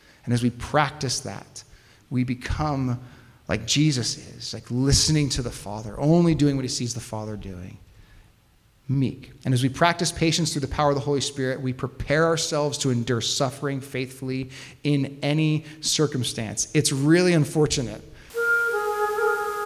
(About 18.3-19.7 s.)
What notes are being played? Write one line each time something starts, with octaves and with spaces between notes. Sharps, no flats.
A#4
G#4
G#4
A#4
G#4